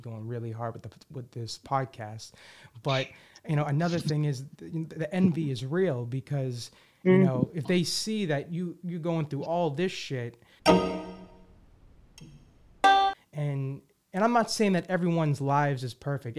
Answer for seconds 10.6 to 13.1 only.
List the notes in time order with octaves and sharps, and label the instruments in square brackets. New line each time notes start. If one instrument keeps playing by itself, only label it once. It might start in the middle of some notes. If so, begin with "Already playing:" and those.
[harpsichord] F#2 D#4 G5
[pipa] G4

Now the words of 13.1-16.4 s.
and and I'm not saying that everyone's lives is perfect.